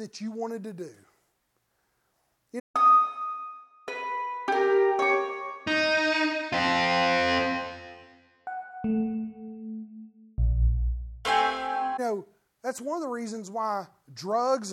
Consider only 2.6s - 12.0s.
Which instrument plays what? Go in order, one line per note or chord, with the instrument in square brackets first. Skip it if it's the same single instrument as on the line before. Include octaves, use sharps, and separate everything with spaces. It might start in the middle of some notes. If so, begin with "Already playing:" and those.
[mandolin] D#6
B4
G4 A#4
C#5 D6
[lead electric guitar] D#4
C4 F4
[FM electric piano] F#5
A3
A#1
[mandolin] A3 C4 G4 G#5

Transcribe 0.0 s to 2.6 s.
that you wanted to do. You